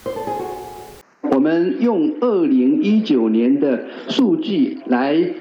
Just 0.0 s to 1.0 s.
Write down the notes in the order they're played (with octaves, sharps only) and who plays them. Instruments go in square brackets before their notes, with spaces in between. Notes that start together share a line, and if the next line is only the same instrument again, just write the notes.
[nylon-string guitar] C5
A4
G#4
F#4